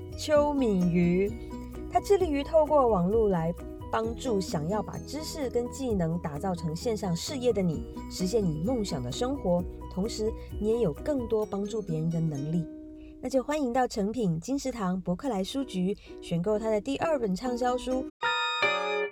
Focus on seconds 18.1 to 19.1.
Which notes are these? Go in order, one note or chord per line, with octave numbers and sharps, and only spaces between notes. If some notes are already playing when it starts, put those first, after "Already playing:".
B4 A#5 D#6 F6 A6
F#3 D4 G#4 D5